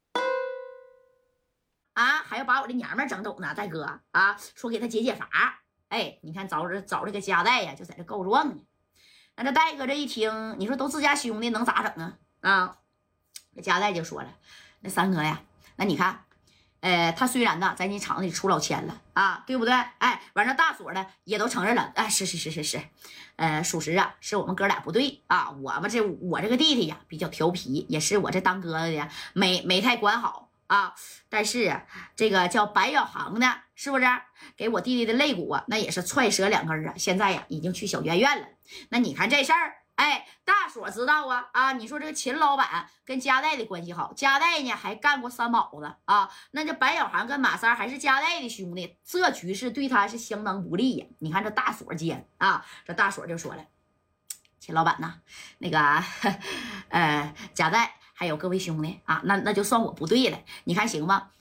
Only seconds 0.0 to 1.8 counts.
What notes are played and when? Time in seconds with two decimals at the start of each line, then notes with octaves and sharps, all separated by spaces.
0.15 B4 C5